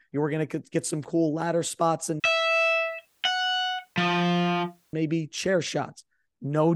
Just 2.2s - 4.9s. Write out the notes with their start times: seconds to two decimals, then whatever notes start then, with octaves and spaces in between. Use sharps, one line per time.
2.25 E5
3.25 F#5
3.98 F3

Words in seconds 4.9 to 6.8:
maybe chair shots, no